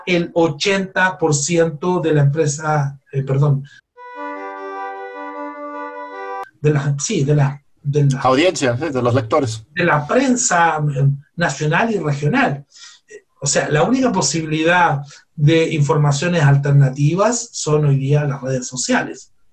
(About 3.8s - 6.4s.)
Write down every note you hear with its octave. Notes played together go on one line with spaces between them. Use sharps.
B4
D4
G4
G4
B4
B4
D4
D4
D4
B4
B4
G4